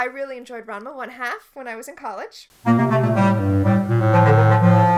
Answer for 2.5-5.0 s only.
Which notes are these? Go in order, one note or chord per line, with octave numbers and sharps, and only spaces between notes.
A#2 A#3
C3 A#3
C3 A3
A#2 A3
A2 G3
G2
A2 G3
A#2
A2
F3
D3
D#3
F3
A2 F3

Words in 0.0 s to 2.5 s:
really enjoyed Ranma One Half when I was in college.